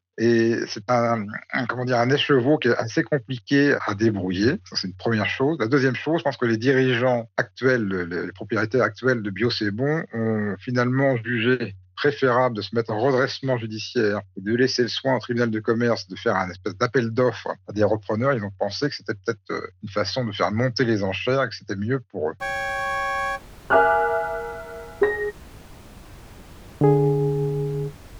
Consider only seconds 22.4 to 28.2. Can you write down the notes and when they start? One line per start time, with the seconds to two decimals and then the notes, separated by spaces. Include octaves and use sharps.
22.41 C#5 G5 C#6
23.70 A#4 E5 G#5 D6 F6 F#6
25.01 G#4 A#6
26.81 D3 G#4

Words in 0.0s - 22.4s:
Et c'est un, comment dire, un écheveau qui est assez compliqué à débrouiller. Ça, c'est une première chose. La deuxième chose, je pense que les dirigeants actuels, les propriétaires actuels de Bio C'est Bon ont finalement jugé préférable de se mettre en redressement judiciaire et de laisser le soin au tribunal de commerce de faire un espèce d'appel d'offres à des repreneurs, ils ont pensé que c'était peut-être euh, une façon de faire monter les enchères et que c'était mieux pour eux.